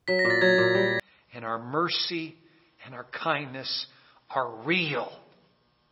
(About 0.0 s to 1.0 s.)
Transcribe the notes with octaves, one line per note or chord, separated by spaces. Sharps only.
F#3 B6
A#6
A#2
A6
F#3 G#6
A#2
G3